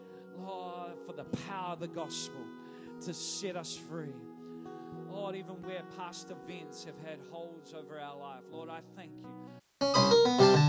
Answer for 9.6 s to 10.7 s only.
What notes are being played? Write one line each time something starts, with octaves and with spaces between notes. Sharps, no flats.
C#4
C2 C#4 C5 B5 D#6
A#4
B3
C3 G3 G4 F5 A5
D3 A5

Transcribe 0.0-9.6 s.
Lord, for the power of the gospel to set us free. Lord, even where past events have had holds over our life, Lord, I thank you.